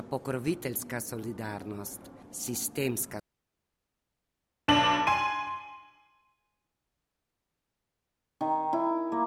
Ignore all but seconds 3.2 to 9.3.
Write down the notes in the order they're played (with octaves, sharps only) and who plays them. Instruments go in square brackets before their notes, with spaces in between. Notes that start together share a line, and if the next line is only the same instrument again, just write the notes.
[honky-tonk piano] B1 D4 F#7
G#5 C6 D#7
[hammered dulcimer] D#3
E4
A#3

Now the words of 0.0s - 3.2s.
pokroviteljska solidarnost, sistemska